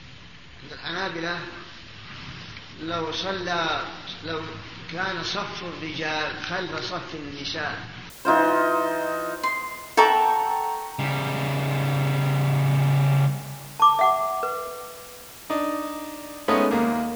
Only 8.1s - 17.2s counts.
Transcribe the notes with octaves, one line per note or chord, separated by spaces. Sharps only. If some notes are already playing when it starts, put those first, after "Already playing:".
E3 D#4 F4 C5
C6
A4 E5 F#5 G5 A#5 C#6
C#3 G3
A5 D6
E5 F#5 D6
B4
D4 D#4
G#3 A3 B3 C#4 D#4
D#2 A#3